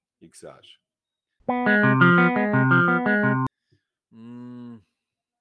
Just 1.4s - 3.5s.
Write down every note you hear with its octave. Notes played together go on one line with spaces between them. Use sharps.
B3
G#3
C3
F3
B3
G#3
C3
F3
B3
G#3
C3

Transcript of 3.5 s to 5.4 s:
Hum...